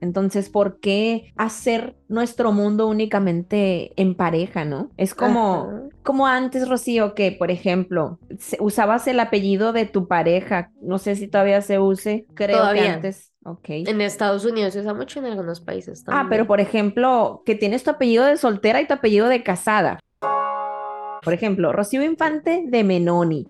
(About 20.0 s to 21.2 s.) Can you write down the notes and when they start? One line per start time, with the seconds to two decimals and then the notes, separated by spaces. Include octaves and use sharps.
20.22 G#3 C#5 F5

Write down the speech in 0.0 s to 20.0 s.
Entonces, ¿por qué hacer nuestro mundo únicamente en pareja, no? Es como, como antes, Rocío, que, por ejemplo, usabas el apellido de tu pareja. No sé si todavía se use, creo que antes en Estados Unidos se usa mucho en algunos países también. Ah, pero por ejemplo, que tienes tu apellido de soltera y tu apellido de casada.